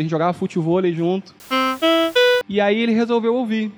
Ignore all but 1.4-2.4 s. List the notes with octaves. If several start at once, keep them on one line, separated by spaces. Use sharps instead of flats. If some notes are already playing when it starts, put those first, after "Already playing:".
C4
E4
B4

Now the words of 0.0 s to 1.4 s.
gente jogava futebol junto.